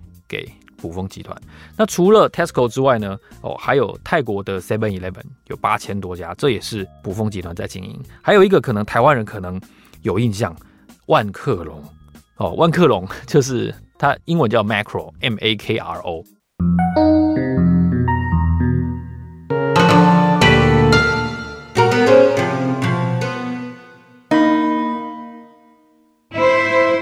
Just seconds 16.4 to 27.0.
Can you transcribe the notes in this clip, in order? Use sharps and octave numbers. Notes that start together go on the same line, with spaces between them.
F2
F#5
D#4
C3
F2
B2
A#5
E2
B2
C#3 A#4
F3 F#4
D3 F3 D5
D2 A#2 F#4 G4 A4 B4
F5
A#2 F#4 A#4
B3
C#4 G#4 C5
C3 F3
B2 F3
B3
A#3 D#4 B5
E4 C5